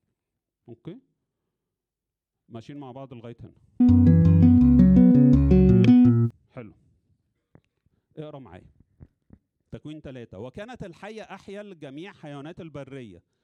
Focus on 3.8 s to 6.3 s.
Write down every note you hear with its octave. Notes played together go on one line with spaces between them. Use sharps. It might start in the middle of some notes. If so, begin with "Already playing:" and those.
Already playing: B3
F#2
E3
F#2
B3
C#2
F#3
B3
C#3
C#2
F#3
A#2
B3
A#2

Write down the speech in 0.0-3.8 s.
أوكي؟ ماشيين مع بعض لغاية هنا.